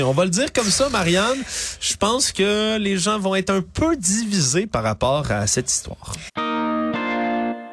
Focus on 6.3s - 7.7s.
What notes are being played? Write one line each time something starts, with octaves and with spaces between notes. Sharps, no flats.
A#3 D#4 A#4 D#5
A#3 D4 F4 C5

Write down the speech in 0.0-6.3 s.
On va le dire comme ça, Marianne. Je pense que les gens vont être un peu divisés par rapport à cette histoire.